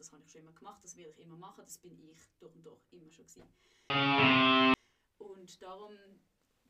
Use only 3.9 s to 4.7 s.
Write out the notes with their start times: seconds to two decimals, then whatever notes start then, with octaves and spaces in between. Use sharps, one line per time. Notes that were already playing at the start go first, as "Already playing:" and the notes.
Already playing: C#3
4.19 C3